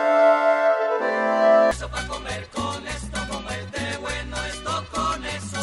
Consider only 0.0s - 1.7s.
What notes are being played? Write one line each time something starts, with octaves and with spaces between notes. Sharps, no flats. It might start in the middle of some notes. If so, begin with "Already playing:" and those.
Already playing: D4 A4 C5 E5 F5
A4
B4
A3 C4 E4 G4 C5 D5
E5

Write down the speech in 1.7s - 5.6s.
comer con esto, bueno esto con eso.